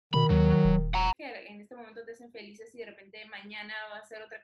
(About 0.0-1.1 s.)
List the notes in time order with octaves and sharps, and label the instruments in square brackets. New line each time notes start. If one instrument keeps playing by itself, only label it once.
[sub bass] B2 [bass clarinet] D#3 [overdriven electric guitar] B5
[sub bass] D#2 [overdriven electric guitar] F#3
[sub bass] D#1
[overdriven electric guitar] F#5 A#5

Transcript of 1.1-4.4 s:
que en este momento te hacen felices y de repente mañana va a ser otra